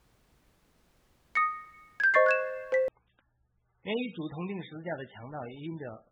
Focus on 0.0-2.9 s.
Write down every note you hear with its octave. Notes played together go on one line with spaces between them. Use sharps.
D#6 A#6 C#7
G6 G#6
C5 D#5 C#6 A6 C7
F#6 G#6 E7
C5 B6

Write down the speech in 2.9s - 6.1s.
连与主同定十字架的强盗，也因着